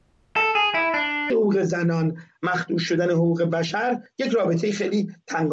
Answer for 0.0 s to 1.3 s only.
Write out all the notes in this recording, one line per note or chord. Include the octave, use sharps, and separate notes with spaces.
A4
G#4
E4
D4